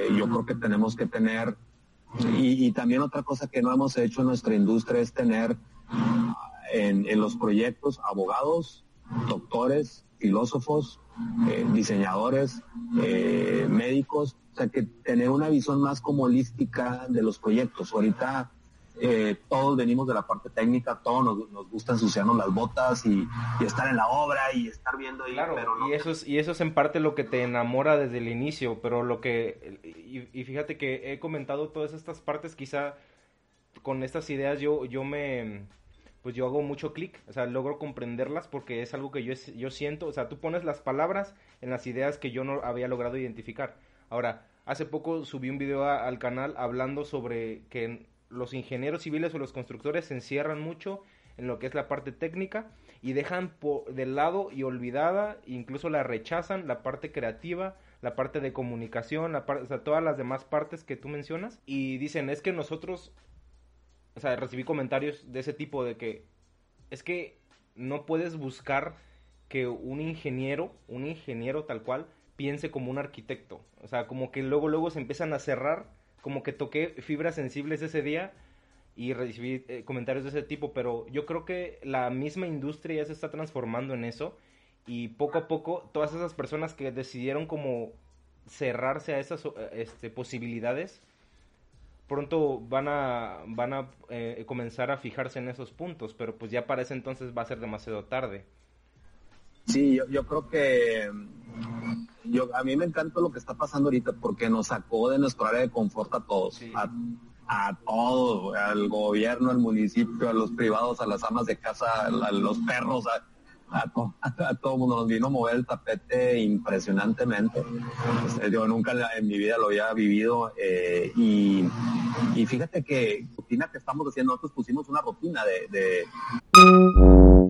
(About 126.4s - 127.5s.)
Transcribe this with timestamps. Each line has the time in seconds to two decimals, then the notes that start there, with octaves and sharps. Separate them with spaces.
126.55 F#3 D#6
126.96 A1 F#2